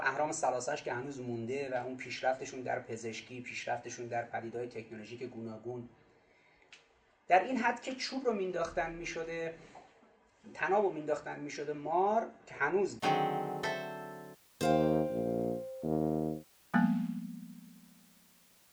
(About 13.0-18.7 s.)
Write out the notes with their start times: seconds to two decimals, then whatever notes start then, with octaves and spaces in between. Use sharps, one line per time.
13.02 D3 D#3 F#3 C4 G#4
13.63 A4 C5 E5
14.61 D#2 C5 F5 G5
15.10 A#1
15.83 D#2
16.74 F3 G3 G#3 A#3 B3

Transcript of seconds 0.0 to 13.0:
اهرام سلاسش که هنوز مونده و اون پیشرفتشون در پزشکی پیشرفتشون در پدیدهای تکنولوژیک گوناگون. در این حد که چوب رو مینداختن می‌شده تناب رو مینداختن می‌شده مار که هنوز